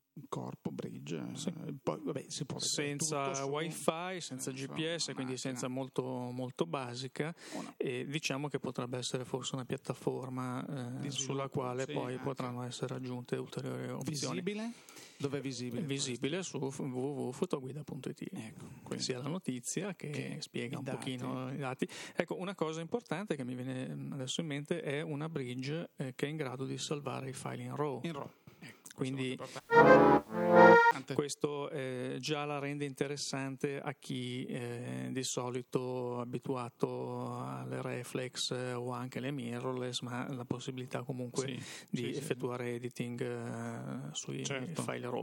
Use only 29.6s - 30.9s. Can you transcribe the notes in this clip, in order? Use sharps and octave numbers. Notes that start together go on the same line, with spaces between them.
D2 C#3 E3 A#4
C5
A2 F3
A#4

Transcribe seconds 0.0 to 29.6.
corpo bridge, sì. poi vabbè si può senza su, wifi, senza GPS, quindi senza molto, molto basica Una. e diciamo che potrebbe essere forse una piattaforma eh, sulla quale sì, poi anche. potranno essere aggiunte ulteriori opzioni. Visibile? Dove è visibile? Visibile su www.fotoguida.it. Ecco, sia la notizia che, che spiega un dati. pochino i dati. Ecco, una cosa importante che mi viene adesso in mente è una bridge eh, che è in grado di salvare i file in RAW. In RAW. Quindi